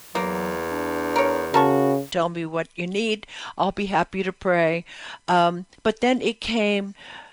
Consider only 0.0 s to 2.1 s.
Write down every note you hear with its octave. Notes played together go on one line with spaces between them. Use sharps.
E2 F#3 A#3
D4
A#4 C#5
C#3 F#4 A#4 A5 C#6